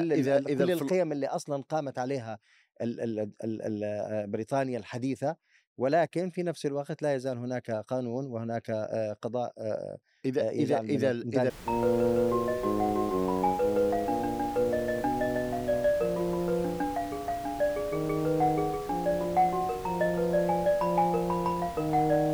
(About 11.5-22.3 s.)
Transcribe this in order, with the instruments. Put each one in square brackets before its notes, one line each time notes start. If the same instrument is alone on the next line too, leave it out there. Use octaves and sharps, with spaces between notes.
[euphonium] A#2 [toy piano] A#5
[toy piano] B4
B4
B4
F#4
D#5
[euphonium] G#2 [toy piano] F#4
[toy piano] F#5
F#4
[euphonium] F#2 [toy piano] F#4
[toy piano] B5
G#5
[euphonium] G#2 [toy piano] B4
[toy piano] B4
F5
[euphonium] A#2 [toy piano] D4
[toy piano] D4
D4
[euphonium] A#2 [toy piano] B4
[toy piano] D#5
D#5
[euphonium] B2 [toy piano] D4
[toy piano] D#5
D#5
F5
D5
D5
[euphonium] F3 [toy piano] A#4
[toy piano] F4
F4
B4
D4
D4
F5
G#4
F5
D4
D5
G#4
[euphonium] D#3 [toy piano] G#4
[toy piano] G#4
B4
F#5
G#4
G#4
[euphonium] F3 [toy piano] D4
[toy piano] D5
F4
F#5
F#4
A#4
[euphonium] F3 [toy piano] A#5
[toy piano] D#5
B4
D5
G#5
D5
[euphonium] F3 [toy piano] B5
[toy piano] G#5
A#4
B5
B5
F5
[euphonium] D#3 [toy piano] A#4
[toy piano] F#5
D5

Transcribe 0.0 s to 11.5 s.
كل إذا- إذا كل الفل- القيم اللي أصلا قامت عليها ال ال ال ال بريطانيا الحديثة ولكن في نفس الوقت لا يزال هناك قانون وهناك آه، قضاء آه، إذا آه، إذا إذا إذا.